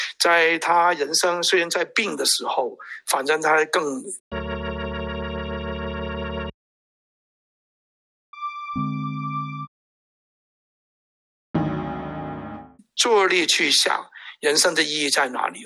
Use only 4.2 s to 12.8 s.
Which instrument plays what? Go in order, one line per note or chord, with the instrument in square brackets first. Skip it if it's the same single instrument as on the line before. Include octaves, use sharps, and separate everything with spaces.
[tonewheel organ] D2 F#3 A3 A#4 C#5 A#5
[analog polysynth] D6
[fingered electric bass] D3 G#3 C4
[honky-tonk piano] G#1 D2 D#3 F#3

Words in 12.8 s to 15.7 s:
坐力去想人生的意义在哪里。